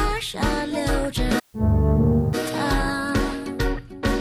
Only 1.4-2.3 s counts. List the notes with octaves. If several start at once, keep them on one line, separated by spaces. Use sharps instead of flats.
D2 G2 A3
D#2 A#2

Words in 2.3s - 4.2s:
它。